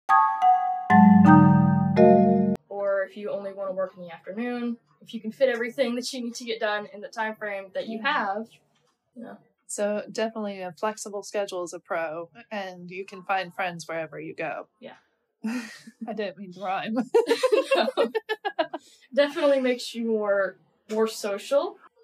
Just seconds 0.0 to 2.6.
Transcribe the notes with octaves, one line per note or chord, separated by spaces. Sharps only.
G5 A5 C#6 D#6 G#6
F#5
G#2 F#3 G#3 F#5 A5 A6
D3 D#4 G5 A#5 D#6 G6
G3 A3 F#4 A#4 D#5 F5